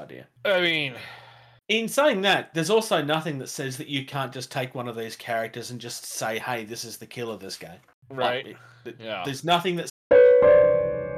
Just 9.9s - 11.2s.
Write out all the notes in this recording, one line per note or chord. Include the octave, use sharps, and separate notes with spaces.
B4 C#5
C5 D5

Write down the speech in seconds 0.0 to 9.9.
idea. I mean, In saying that, there's also nothing that says that you can't just take one of these characters and just say, "Hey, this is the killer this game." right? Like, Yeah. There's nothing that